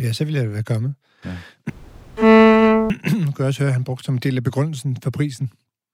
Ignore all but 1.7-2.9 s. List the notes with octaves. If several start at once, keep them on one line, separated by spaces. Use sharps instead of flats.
A3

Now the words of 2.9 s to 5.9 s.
nu kan jeg også høre, at han brugte som del af begrundelsen for prisen,